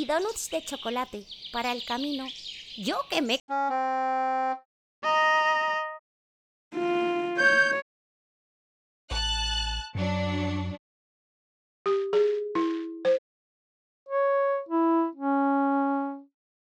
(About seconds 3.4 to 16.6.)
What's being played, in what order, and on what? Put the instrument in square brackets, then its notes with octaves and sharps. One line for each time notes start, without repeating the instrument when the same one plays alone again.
[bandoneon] C#4
C4
[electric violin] D#5 A#5
[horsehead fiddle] F4
[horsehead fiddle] C#5 [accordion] G6
[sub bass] A1 [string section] A5 F#6
[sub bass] F#2 [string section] F#3 D4
[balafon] G4
G#4
E4
C5
[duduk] C#5
E4
C#4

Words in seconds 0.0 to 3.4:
donuts de chocolate para el camino. Yo que me